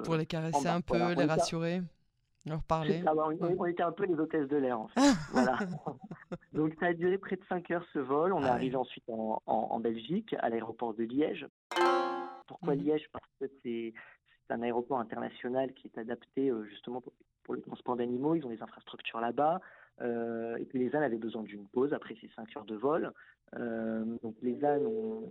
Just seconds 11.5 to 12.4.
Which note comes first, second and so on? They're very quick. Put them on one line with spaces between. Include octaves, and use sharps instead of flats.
A#3 F3 C4 C#4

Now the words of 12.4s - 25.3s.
Pourquoi mhm. Liège? Parce que c'est un aéroport international qui est adapté justement pour, pour le transport d'animaux, ils ont des infrastructures là-bas. Euh, et puis les ânes avaient besoin d'une pause après ces cinq heures de vol. Euh, donc les ânes